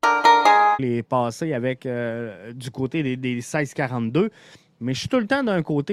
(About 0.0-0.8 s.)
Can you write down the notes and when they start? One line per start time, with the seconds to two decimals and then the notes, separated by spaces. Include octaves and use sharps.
0.03 D3 A#4
0.24 D3 A#4
0.45 G#3 G#4